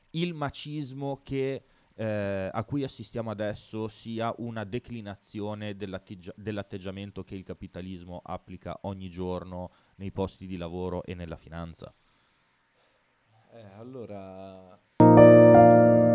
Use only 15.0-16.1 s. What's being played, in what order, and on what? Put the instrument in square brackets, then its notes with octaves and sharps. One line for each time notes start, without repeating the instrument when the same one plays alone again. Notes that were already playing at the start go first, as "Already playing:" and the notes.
Already playing: [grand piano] A#2 F3 A#3 D#4 D#5
D5
F5